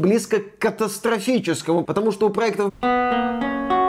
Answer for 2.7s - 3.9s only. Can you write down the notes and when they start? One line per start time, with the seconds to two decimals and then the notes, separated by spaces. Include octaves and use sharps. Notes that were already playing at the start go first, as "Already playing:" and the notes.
2.83 B3
3.12 A#3
3.41 C#4
3.70 F#4